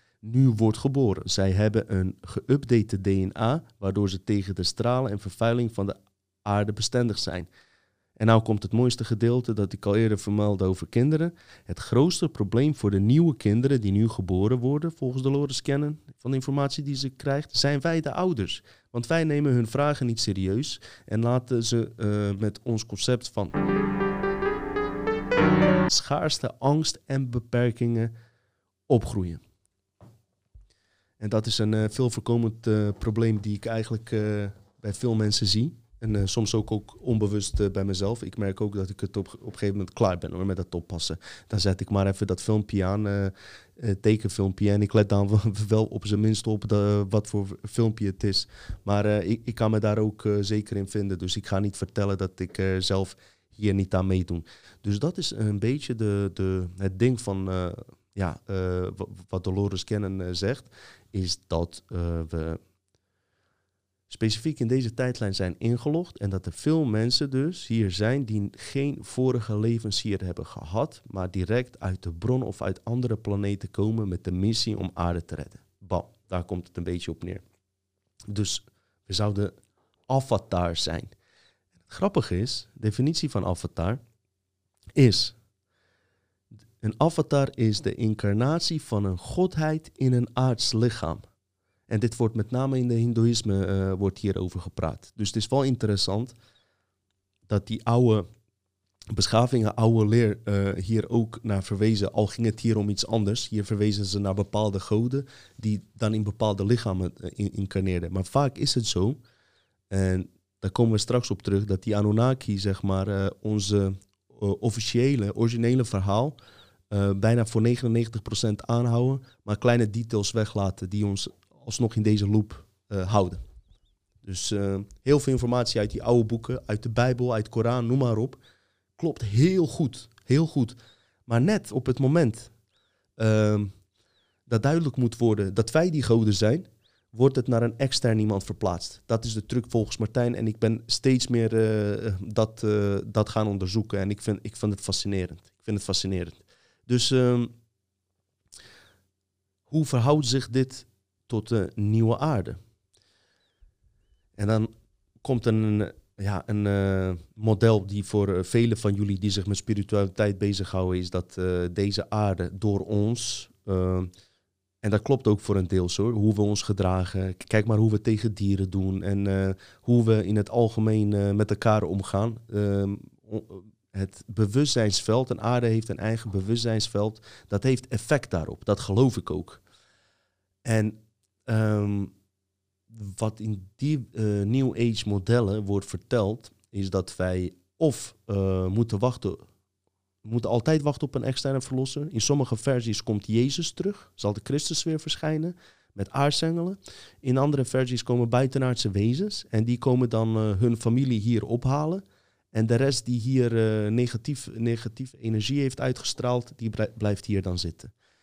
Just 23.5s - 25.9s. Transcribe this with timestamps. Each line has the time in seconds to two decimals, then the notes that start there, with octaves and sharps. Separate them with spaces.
23.54 F2 D3 G3
23.69 G4
23.76 G#4
24.00 G4
24.23 G4
24.42 G4
24.45 G#4
24.76 G#4
25.07 A4
25.31 B4
25.37 G2 D#3 F#3 A#4
25.62 D5
25.68 C#5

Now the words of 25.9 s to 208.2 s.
schaarste, angst en beperkingen opgroeien. En dat is een uh, veel voorkomend uh, probleem die ik eigenlijk bij veel mensen zie. En uh, soms ook, ook onbewust uh, bij mezelf. Ik merk ook dat ik het op, op een gegeven moment klaar ben hoor, met dat oppassen. Dan zet ik maar even dat filmpje aan, uh, tekenfilmpje. En ik let dan wel op zijn minst op de, wat voor filmpje het is. Maar ik, ik kan me daar ook zeker in vinden. Dus ik ga niet vertellen dat ik zelf hier niet aan meedoen. Dus dat is een beetje de, de, het ding van ja, wat Dolores Kennen zegt. Is dat we specifiek in deze tijdlijn zijn ingelogd en dat er veel mensen dus hier zijn die geen vorige levens hier hebben gehad, maar direct uit de bron of uit andere planeten komen met de missie om aarde te redden. Bam, daar komt het een beetje op neer. Dus we zouden avatar zijn. Het grappige is, de definitie van avatar is een avatar is de incarnatie van een godheid in een aards lichaam. En dit wordt met name in de Hindoeïsme uh, wordt hierover gepraat. Dus het is wel interessant dat die oude beschavingen, oude leer uh, hier ook naar verwezen. Al ging het hier om iets anders. Hier verwezen ze naar bepaalde goden die dan in bepaalde lichamen uh, incarneerden. Maar vaak is het zo, en daar komen we straks op terug, dat die Anunnaki, zeg maar, onze officiële, originele verhaal bijna voor 99% aanhouden, maar kleine details weglaten die ons alsnog in deze loop uh, houden. Dus uh, heel veel informatie uit die oude boeken, uit de Bijbel, uit de Koran, noem maar op. Klopt heel goed, heel goed. Maar net op het moment uh, dat duidelijk moet worden dat wij die goden zijn, wordt het naar een extern iemand verplaatst. Dat is de truc volgens Martijn. En ik ben steeds meer uh, dat, dat gaan onderzoeken. En ik vind, ik vind het fascinerend. Ik vind het fascinerend. Dus uh, hoe verhoudt zich dit tot de nieuwe aarde. En dan komt een, ja, een uh, model die voor uh, velen van jullie die zich met spiritualiteit bezighouden, is dat uh, deze aarde door ons, en dat klopt ook voor een deel hoor, hoe we ons gedragen. Kijk maar hoe we tegen dieren doen en hoe we in het algemeen met elkaar omgaan. Ehm, het bewustzijnsveld, een aarde heeft een eigen bewustzijnsveld, dat heeft effect daarop. Dat geloof ik ook. En Um, wat in die uh, New Age modellen wordt verteld, is dat wij of uh, moeten wachten, moeten altijd wachten op een externe verlosser. In sommige versies komt Jezus terug, zal de Christus weer verschijnen met aartsengelen. In andere versies komen buitenaardse wezens en die komen dan uh, hun familie hier ophalen. En de rest die hier negatief, negatief energie heeft uitgestraald, die blijft hier dan zitten.